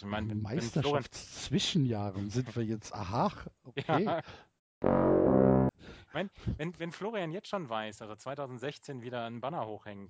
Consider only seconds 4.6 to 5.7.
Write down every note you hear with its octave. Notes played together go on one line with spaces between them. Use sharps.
F#1
C2